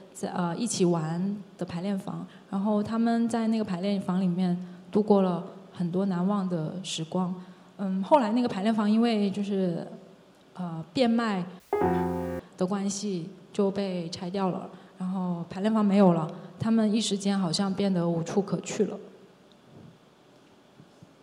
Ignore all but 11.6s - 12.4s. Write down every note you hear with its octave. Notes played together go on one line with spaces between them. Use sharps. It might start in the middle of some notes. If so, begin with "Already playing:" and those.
G#4
F2 F3 F#4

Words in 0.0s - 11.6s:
在呃一起玩的排练房。然后他们在那个排练房里面度过了很多难忘的时光。嗯，后来那个排练房因为就是呃变卖